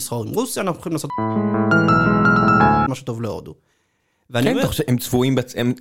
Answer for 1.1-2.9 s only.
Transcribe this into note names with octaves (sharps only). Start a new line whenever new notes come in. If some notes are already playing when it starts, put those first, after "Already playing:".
Already playing: B5
A2
G#3
A2
E3 F6
B1 E6
G#3
B1 F6
E6
A2
E6
D2 G#5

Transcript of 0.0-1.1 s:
לסחור עם רוסיה, אנחנו הולכים לעשות